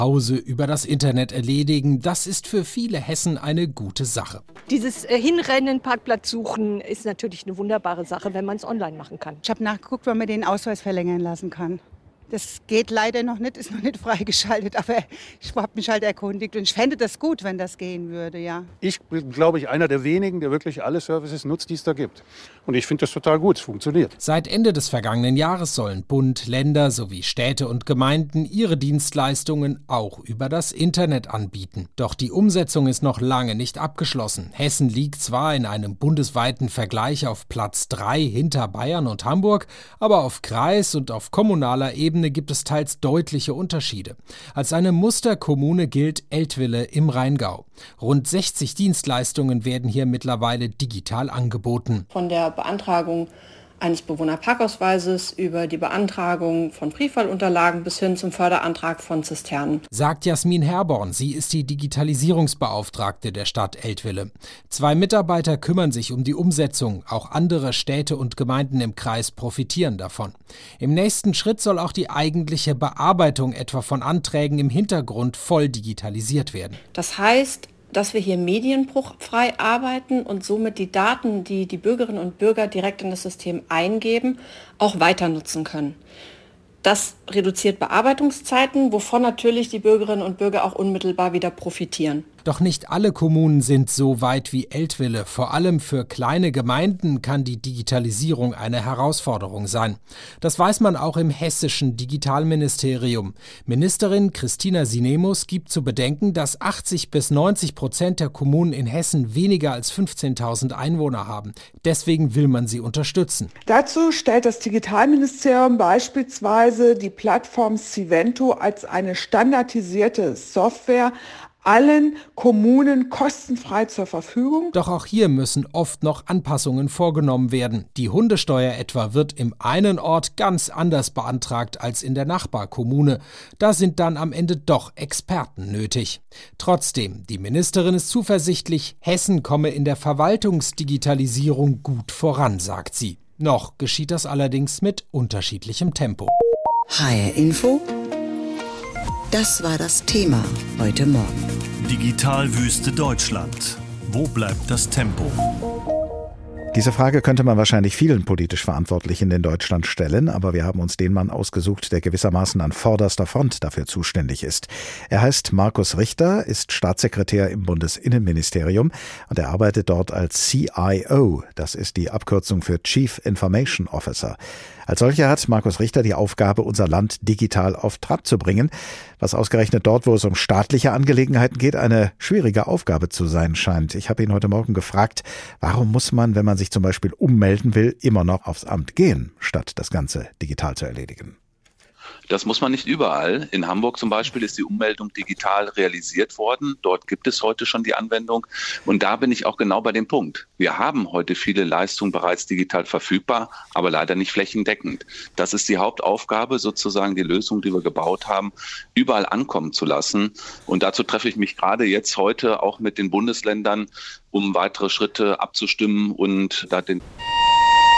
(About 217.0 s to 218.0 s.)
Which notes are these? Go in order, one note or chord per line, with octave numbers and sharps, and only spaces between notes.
A#5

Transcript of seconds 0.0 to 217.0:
Hause über das Internet erledigen, das ist für viele Hessen eine gute Sache. Dieses äh, Hinrennen, Parkplatz suchen ist natürlich eine wunderbare Sache, wenn man es online machen kann. Ich habe nachgeguckt, wann man den Ausweis verlängern lassen kann. Das geht leider noch nicht, ist noch nicht freigeschaltet, aber ich habe mich halt erkundigt und ich fände das gut, wenn das gehen würde, ja. Ich bin, glaube ich, einer der wenigen, der wirklich alle Services nutzt, die es da gibt. Und ich finde das total gut, es funktioniert. Seit Ende des vergangenen Jahres sollen Bund, Länder sowie Städte und Gemeinden ihre Dienstleistungen auch über das Internet anbieten. Doch die Umsetzung ist noch lange nicht abgeschlossen. Hessen liegt zwar in einem bundesweiten Vergleich auf Platz 3 hinter Bayern und Hamburg, aber auf Kreis und auf kommunaler Ebene Ebene gibt es teils deutliche Unterschiede. Als eine Musterkommune gilt Eltville im Rheingau. Rund 60 Dienstleistungen werden hier mittlerweile digital angeboten. Von der Beantragung eines Bewohnerparkausweises über die Beantragung von Briefwahlunterlagen bis hin zum Förderantrag von Zisternen. Sagt Jasmin Herborn. Sie ist die Digitalisierungsbeauftragte der Stadt Eltville. Zwei Mitarbeiter kümmern sich um die Umsetzung. Auch andere Städte und Gemeinden im Kreis profitieren davon. Im nächsten Schritt soll auch die eigentliche Bearbeitung etwa von Anträgen im Hintergrund voll digitalisiert werden. Das heißt, dass wir hier medienbruchfrei arbeiten und somit die Daten, die die Bürgerinnen und Bürger direkt in das System eingeben, auch weiter nutzen können. Das reduziert Bearbeitungszeiten, wovon natürlich die Bürgerinnen und Bürger auch unmittelbar wieder profitieren. Doch nicht alle Kommunen sind so weit wie Eltville. Vor allem für kleine Gemeinden kann die Digitalisierung eine Herausforderung sein. Das weiß man auch im hessischen Digitalministerium. Ministerin Christina Sinemus gibt zu bedenken, dass 80 bis 90 Prozent der Kommunen in Hessen weniger als 15.000 Einwohner haben. Deswegen will man sie unterstützen. Dazu stellt das Digitalministerium beispielsweise die Plattform Civento als eine standardisierte Software allen Kommunen kostenfrei zur Verfügung. Doch auch hier müssen oft noch Anpassungen vorgenommen werden. Die Hundesteuer etwa wird im einen Ort ganz anders beantragt als in der Nachbarkommune. Da sind dann am Ende doch Experten nötig. Trotzdem, die Ministerin ist zuversichtlich, Hessen komme in der Verwaltungsdigitalisierung gut voran, sagt sie. Noch geschieht das allerdings mit unterschiedlichem Tempo. HR Info das war das Thema heute Morgen. Digitalwüste Deutschland. Wo bleibt das Tempo? Diese Frage könnte man wahrscheinlich vielen politisch Verantwortlichen in Deutschland stellen, aber wir haben uns den Mann ausgesucht, der gewissermaßen an vorderster Front dafür zuständig ist. Er heißt Markus Richter, ist Staatssekretär im Bundesinnenministerium und er arbeitet dort als CIO, das ist die Abkürzung für Chief Information Officer. Als solcher hat Markus Richter die Aufgabe, unser Land digital auf Trab zu bringen, was ausgerechnet dort, wo es um staatliche Angelegenheiten geht, eine schwierige Aufgabe zu sein scheint. Ich habe ihn heute Morgen gefragt, warum muss man, wenn man sich zum Beispiel ummelden will, immer noch aufs Amt gehen, statt das Ganze digital zu erledigen? Das muss man nicht überall. In Hamburg zum Beispiel ist die Ummeldung digital realisiert worden. Dort gibt es heute schon die Anwendung. Und da bin ich auch genau bei dem Punkt. Wir haben heute viele Leistungen bereits digital verfügbar, aber leider nicht flächendeckend. Das ist die Hauptaufgabe, sozusagen die Lösung, die wir gebaut haben, überall ankommen zu lassen. Und dazu treffe ich mich gerade jetzt heute auch mit den Bundesländern, um weitere Schritte abzustimmen und da den